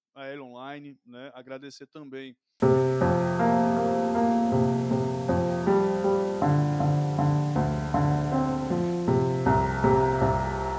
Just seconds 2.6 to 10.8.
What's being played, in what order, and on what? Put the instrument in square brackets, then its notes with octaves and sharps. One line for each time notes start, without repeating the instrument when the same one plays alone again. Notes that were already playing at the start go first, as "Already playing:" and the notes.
[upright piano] C3
F2
A#3
A#3
A#3
C3
C3
F2
G3
G3
D3
D3
D3
D2
D3
C4
F3
C3
C2
C3
C2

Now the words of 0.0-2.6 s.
a L Online, né, agradecer também